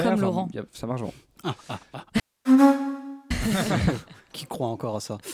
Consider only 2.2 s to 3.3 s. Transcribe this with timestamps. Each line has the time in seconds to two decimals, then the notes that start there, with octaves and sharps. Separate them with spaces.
2.46 C4
2.58 C#4